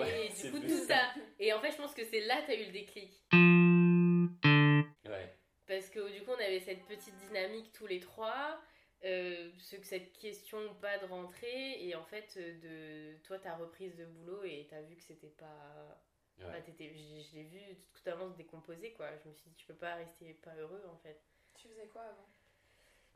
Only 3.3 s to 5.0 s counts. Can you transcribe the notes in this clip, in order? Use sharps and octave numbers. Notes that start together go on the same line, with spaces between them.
F3
D3